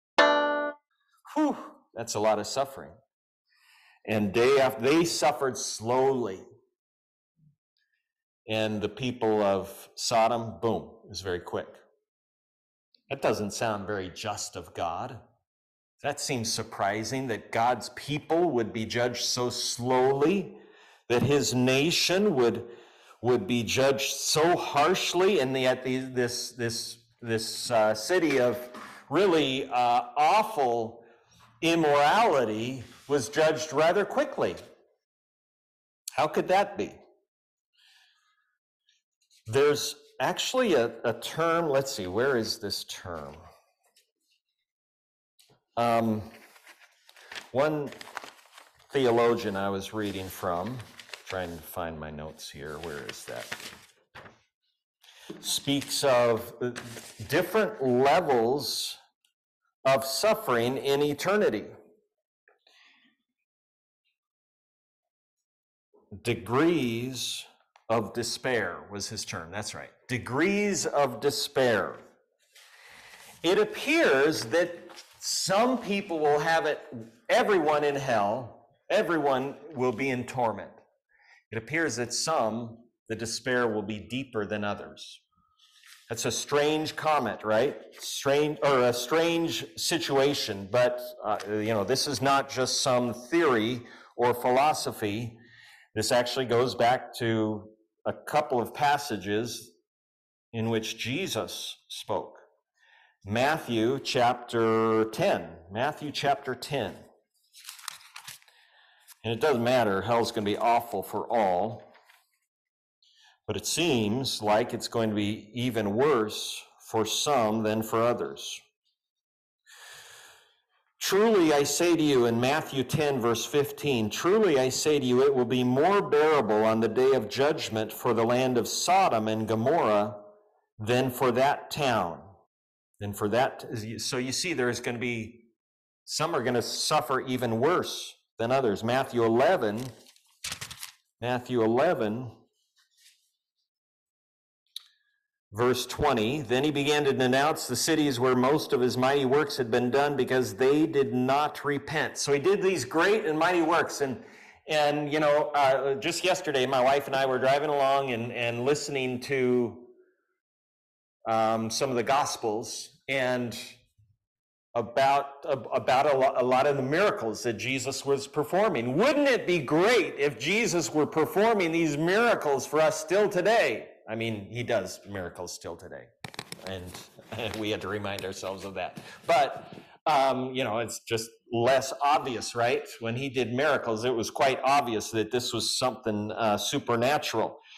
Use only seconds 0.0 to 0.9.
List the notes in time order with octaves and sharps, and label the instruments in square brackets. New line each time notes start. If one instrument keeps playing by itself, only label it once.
[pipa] B2 A3 D4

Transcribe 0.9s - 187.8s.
Whew, that's a lot of suffering. And day after, they suffered slowly. And the people of Sodom, boom, was very quick. That doesn't sound very just of God. That seems surprising that God's people would be judged so slowly, that his nation would would be judged so harshly, and yet this this this uh, city of really uh, awful immorality was judged rather quickly. How could that be? There's actually a, a term. Let's see, where is this term? Um, one theologian I was reading from trying to find my notes here. Where is that? Speaks of different levels of suffering in eternity. Degrees of despair was his term. That's right. Degrees of despair. It appears that some people will have it, everyone in hell, everyone will be in torment. It appears that some, the despair will be deeper than others. That's a strange comment, right? Strange or a strange situation, but uh, you know, this is not just some theory or philosophy. This actually goes back to a couple of passages in which Jesus spoke. Matthew chapter 10. Matthew chapter 10. And it doesn't matter, hell's going to be awful for all. But it seems like it's going to be even worse for some than for others. Truly I say to you in Matthew 10, verse 15, truly I say to you, it will be more bearable on the day of judgment for the land of Sodom and Gomorrah than for that town. Than for that. So you see, there's going to be, some are going to suffer even worse than others. Matthew 11, Matthew 11, Verse 20, then he began to denounce the cities where most of his mighty works had been done because they did not repent. So he did these great and mighty works. And, and you know, uh, just yesterday, my wife and I were driving along and, and listening to um, some of the Gospels and about, about a lot, a lot of the miracles that Jesus was performing. Wouldn't it be great if Jesus were performing these miracles for us still today? I mean, he does miracles still today. And we had to remind ourselves of that. But, um, you know, it's just less obvious, right? When he did miracles, it was quite obvious that this was something uh, supernatural.